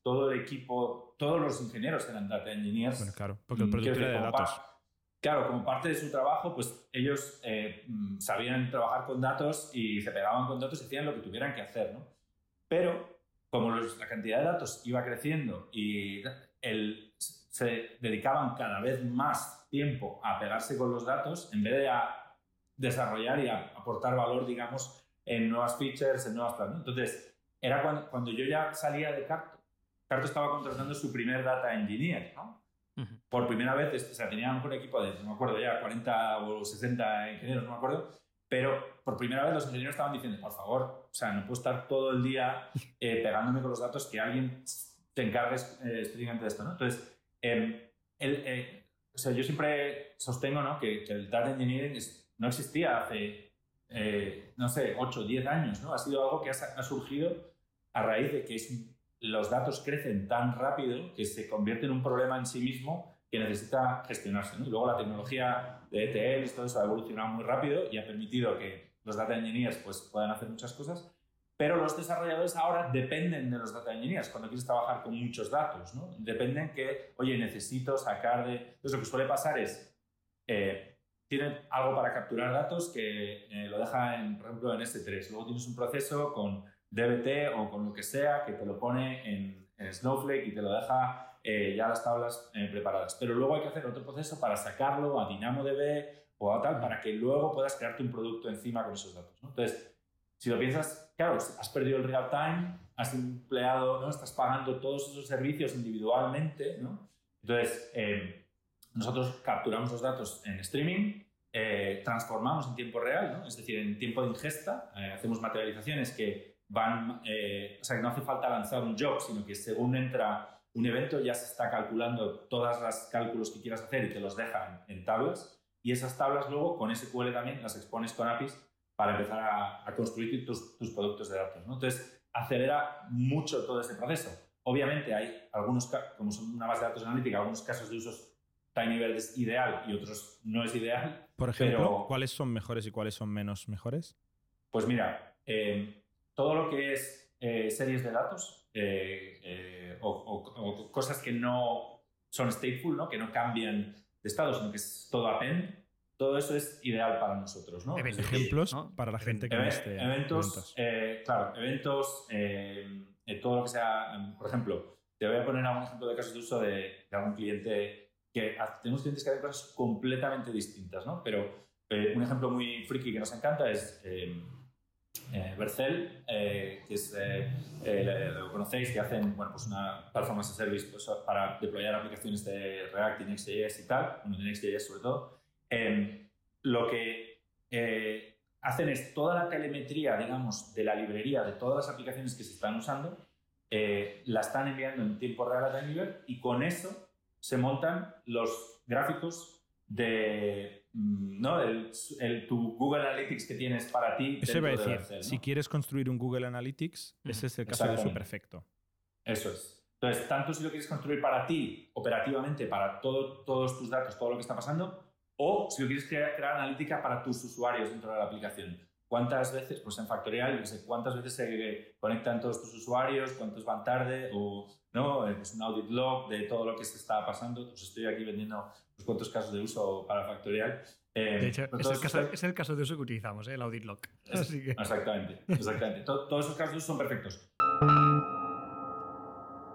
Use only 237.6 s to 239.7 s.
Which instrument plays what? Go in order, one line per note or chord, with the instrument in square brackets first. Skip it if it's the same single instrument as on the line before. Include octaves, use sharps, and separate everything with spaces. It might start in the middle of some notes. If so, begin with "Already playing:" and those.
Already playing: [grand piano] D#6 E6
[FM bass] D3 [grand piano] D#6
[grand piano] E6
D#6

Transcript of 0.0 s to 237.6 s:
Todo el equipo, todos los ingenieros eran data engineers. Bueno, claro, porque el producto era de datos. Claro, como parte de su trabajo, pues ellos eh, mm, sabían trabajar con datos y se pegaban con datos y hacían lo que tuvieran que hacer, ¿no? Pero como la cantidad de datos iba creciendo y se dedicaban cada vez más tiempo a pegarse con los datos en vez de a desarrollar y a aportar valor, digamos, en nuevas features, en nuevas planes. Entonces, era cuando, cuando, yo ya salía de Carto. Carto estaba contratando su primer data engineer, ¿no? Por primera vez, o sea, tenían un equipo de, no me acuerdo ya, 40 o 60 ingenieros, no me acuerdo, pero por primera vez los ingenieros estaban diciendo, por favor, o sea, no puedo estar todo el día eh, pegándome con los datos, que alguien te encargue eh, estrictamente de esto, ¿no? Entonces, em, el, eh, o sea, yo siempre sostengo ¿no? que, el data engineering no existía hace, eh, no sé, 8 o 10 años, ¿no? Ha sido algo que ha, ha surgido a raíz de que los datos crecen tan rápido que se convierte en un problema en sí mismo que necesita gestionarse. luego la tecnología de ETL todo eso ha evolucionado muy rápido y ha permitido que los data engineers pues, puedan hacer muchas cosas, pero los desarrolladores ahora dependen de los data engineers cuando quieres trabajar con muchos datos. Dependen que, oye, necesito sacar de... Entonces lo que suele pasar es, eh, tienen algo para capturar datos que eh, lo deja, en, por ejemplo, en S3. Luego tienes un proceso con DBT o con lo que sea que te lo pone en, Snowflake y te lo deja eh, ya las tablas preparadas. Pero luego hay que hacer otro proceso para sacarlo a DynamoDB o a tal, para que luego puedas crearte un producto encima con esos datos. Entonces, si lo piensas, claro, has perdido el real time, has empleado, ¿no? estás pagando todos esos servicios individualmente, ¿no? Entonces, eh, nosotros capturamos los datos en streaming, eh, transformamos en tiempo real, es decir, en tiempo de ingesta, eh, hacemos materializaciones que van, o sea, que no hace falta lanzar un job, sino que según entra un evento ya se está calculando todas las cálculos que quieras hacer y te los dejan en tablas, y esas tablas luego con SQL también las expones con APIs para empezar a, construir tus, productos de datos. ¿no? Entonces, acelera mucho todo ese proceso. Obviamente hay algunos, como son una base de datos analítica, algunos casos de usos TinyBird es ideal y otros no es ideal. Por ejemplo, ¿cuáles son mejores y cuáles son menos mejores? Pues mira, eh, todo lo que es eh, series de datos eh, o, cosas que no son stateful, ¿no? que no cambian de estado, sino que es todo append, todo eso es ideal para nosotros. ¿no? Ejemplos para la gente que no esté. Eventos, eh, claro, eventos, eh, todo lo que sea, por ejemplo, te voy a poner algún ejemplo de casos de uso de, algún cliente que tenemos clientes que hacen cosas completamente distintas, ¿no? Pero eh, un ejemplo muy friki que nos encanta es Bercel, que es, lo conocéis, que hacen bueno, pues una performance service pues, para deployar aplicaciones de React y Next.js y tal, bueno, de Next.js sobre todo. Em, lo que eh, hacen es toda la telemetría, digamos, de la librería, de todas las aplicaciones que se están usando, eh, la están enviando en tiempo real a Tinyver y con eso se montan los gráficos de ¿no? El, tu Google Analytics que tienes para ti. Eso iba a decir, si quieres construir un Google Analytics, ese es el caso de su perfecto. Eso es. Entonces, tanto si lo quieres construir para ti, operativamente, para todo, todos tus datos, todo lo que está pasando, o si lo quieres crear, crear analítica para tus usuarios dentro de la aplicación. ¿Cuántas veces, pues en Factorial, sé, cuántas veces se conectan todos tus usuarios, cuántos van tarde, o ¿no? Eh, pues un audit log de todo lo que se está pasando. Pues estoy aquí vendiendo unos cuantos casos de uso para Factorial. Eh, de hecho, es el, caso, de uso que utilizamos, ¿eh? el audit log. Exactamente, exactamente. todos esos casos de uso son perfectos.